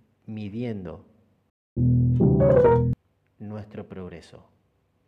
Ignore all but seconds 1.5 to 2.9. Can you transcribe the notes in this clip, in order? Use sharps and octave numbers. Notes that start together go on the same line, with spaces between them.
E1
D2 C3 E3 G3
C#5
C5
B4
E1 A#4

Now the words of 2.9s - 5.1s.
nuestro progreso